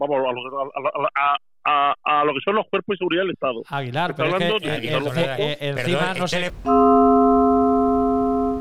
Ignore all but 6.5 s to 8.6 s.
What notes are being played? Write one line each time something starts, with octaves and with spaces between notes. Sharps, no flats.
C4 G#4 F5 C6 D#6 E6